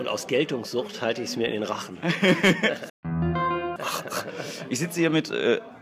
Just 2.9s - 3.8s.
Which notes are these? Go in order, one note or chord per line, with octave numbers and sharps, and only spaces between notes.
E2
F4
C5
F4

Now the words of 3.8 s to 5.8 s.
ich sitze hier mit äh,